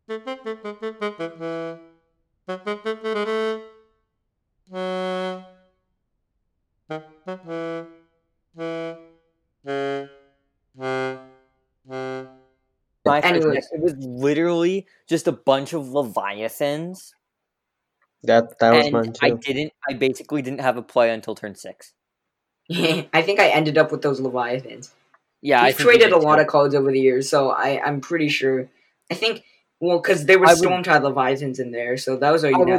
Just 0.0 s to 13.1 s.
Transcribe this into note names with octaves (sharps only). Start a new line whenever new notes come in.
A3
C4
A3
G#3
A3
G#3
E3
E3
F#3
G#3
A3
A3
G#3
A3
F#3
D#3
F#3
E3
E3
C#3
C3
C3